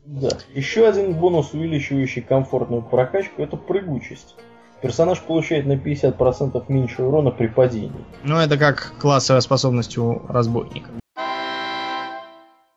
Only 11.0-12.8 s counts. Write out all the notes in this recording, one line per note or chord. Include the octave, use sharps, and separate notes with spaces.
E4 G5 C6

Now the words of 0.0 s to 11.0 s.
Да. Еще один бонус, увеличивающий комфортную прокачку, это прыгучесть. Персонаж получает на 50% меньше урона при падении. Ну, это как классовая способность у разбойника.